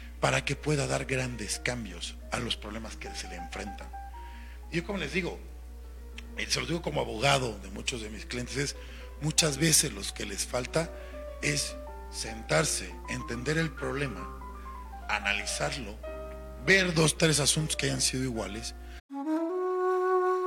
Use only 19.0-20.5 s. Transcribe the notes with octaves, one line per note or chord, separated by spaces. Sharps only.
C#4
D#4
E4
F#4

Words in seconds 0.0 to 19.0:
para que pueda dar grandes cambios a los problemas que se le enfrentan. Yo como les digo, y se lo digo como abogado de muchos de mis clientes, es muchas veces lo que les falta es sentarse, entender el problema, analizarlo, ver dos, tres asuntos que hayan sido iguales